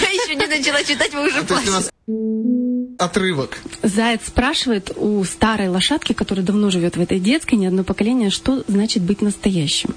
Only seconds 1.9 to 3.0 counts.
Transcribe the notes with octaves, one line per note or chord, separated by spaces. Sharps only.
A3
B3